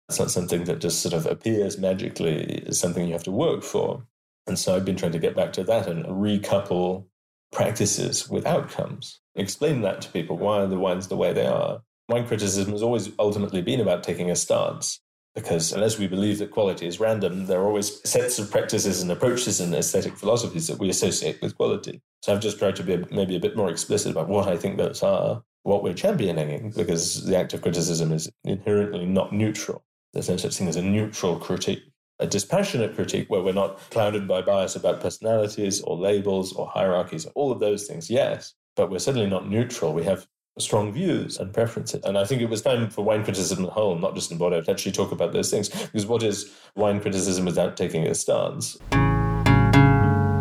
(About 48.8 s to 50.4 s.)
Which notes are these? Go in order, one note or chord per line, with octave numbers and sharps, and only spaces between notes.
A1 A2 C#3 E3
A1 A2 C#3 F#3
C#3
G2 D3 A3